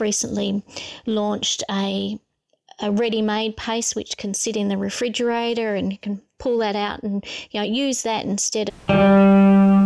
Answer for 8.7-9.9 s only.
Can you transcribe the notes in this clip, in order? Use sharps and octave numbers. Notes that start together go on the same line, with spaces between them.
G3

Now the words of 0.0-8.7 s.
recently launched a a ready-made paste which can sit in the refrigerator and you can pull that out and you know use that instead